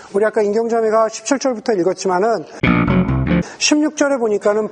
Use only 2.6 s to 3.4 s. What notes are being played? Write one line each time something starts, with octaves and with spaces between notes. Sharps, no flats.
A#1 B2
F1 F#3
C2
D2 F3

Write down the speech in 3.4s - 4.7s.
16절에 보니까는